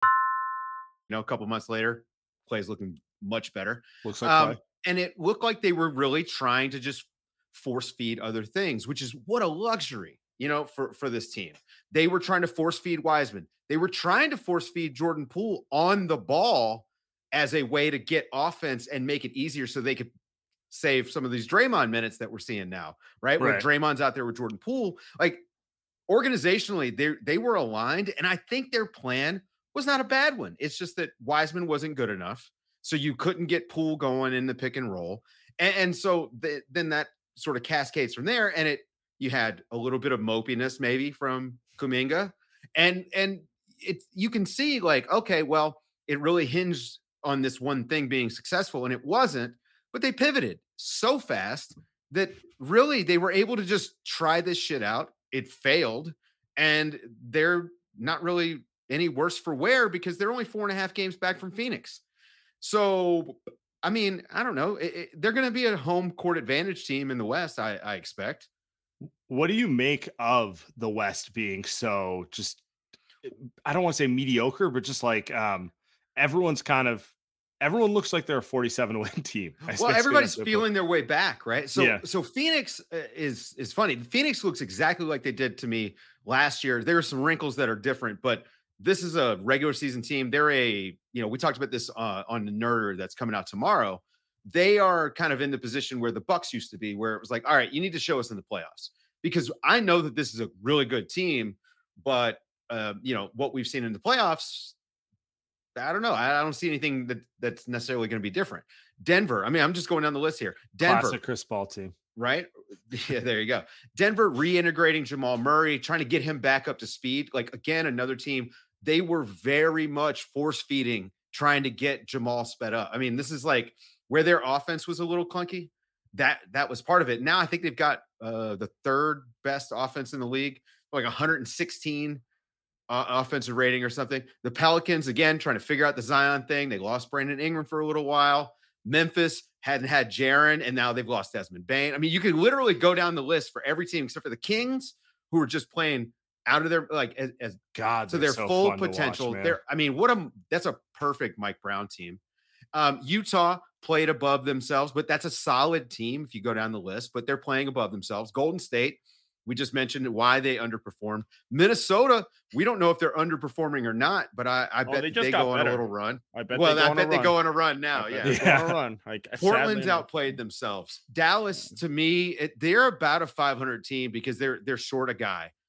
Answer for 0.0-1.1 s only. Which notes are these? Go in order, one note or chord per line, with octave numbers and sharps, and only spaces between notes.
C6 E6 F#6 A6